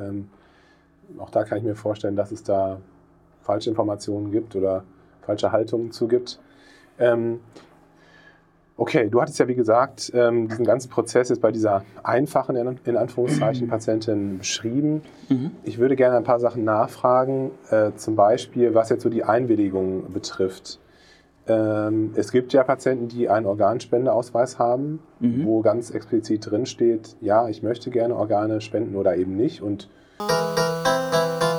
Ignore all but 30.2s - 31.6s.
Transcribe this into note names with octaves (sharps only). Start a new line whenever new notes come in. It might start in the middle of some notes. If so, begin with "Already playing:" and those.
Already playing: G#3
E3 A#4
E3 A#4
C4 E4
E3 E4
E3 F4